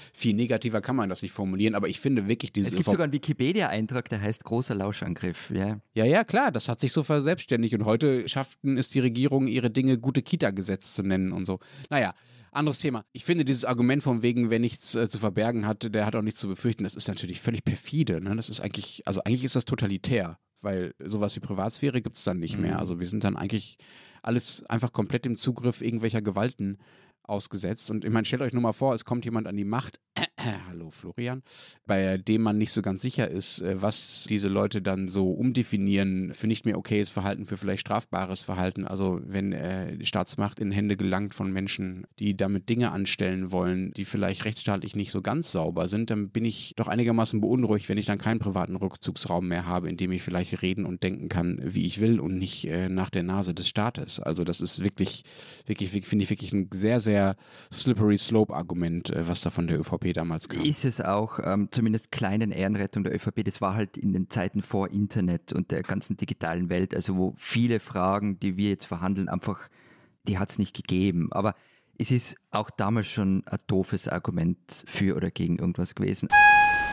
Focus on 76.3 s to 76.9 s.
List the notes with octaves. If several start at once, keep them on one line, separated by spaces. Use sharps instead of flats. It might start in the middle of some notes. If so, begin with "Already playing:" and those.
G#5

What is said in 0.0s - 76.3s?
viel negativer kann man das nicht formulieren, aber ich finde wirklich dieses. Es gibt sogar einen Wikipedia-Eintrag, der heißt großer Lauschangriff. Ja. ja, ja, klar, das hat sich so verselbstständigt und heute schafften es die Regierung, ihre Dinge gute Kita-Gesetz zu nennen und so. Naja, anderes Thema. Ich finde dieses Argument von wegen, wer nichts äh, zu verbergen hat, der hat auch nichts zu befürchten, das ist natürlich völlig perfide. Ne? Das ist eigentlich, also eigentlich ist das totalitär weil sowas wie Privatsphäre gibt es dann nicht mhm. mehr. Also wir sind dann eigentlich alles einfach komplett im Zugriff irgendwelcher Gewalten ausgesetzt. Und ich meine, stellt euch nur mal vor, es kommt jemand an die Macht äh, hallo Florian, bei dem man nicht so ganz sicher ist, äh, was diese Leute dann so umdefinieren für nicht mehr okayes Verhalten, für vielleicht strafbares Verhalten. Also wenn äh, Staatsmacht in Hände gelangt von Menschen, die damit Dinge anstellen wollen, die vielleicht rechtsstaatlich nicht so ganz sauber sind, dann bin ich doch einigermaßen beunruhigt, wenn ich dann keinen privaten Rückzugsraum mehr habe, in dem ich vielleicht reden und denken kann, wie ich will und nicht äh, nach der Nase des Staates. Also das ist wirklich, wirklich, finde ich wirklich ein sehr, sehr slippery slope Argument, äh, was da von der ÖVP damals damals kam. Ist es auch, ähm, zumindest kleinen Ehrenrettung der ÖVP, das war halt in den Zeiten vor Internet und der ganzen digitalen Welt, also wo viele Fragen, die wir jetzt verhandeln, einfach, die hat es nicht gegeben. Aber es ist auch damals schon ein doofes Argument für oder gegen irgendwas gewesen.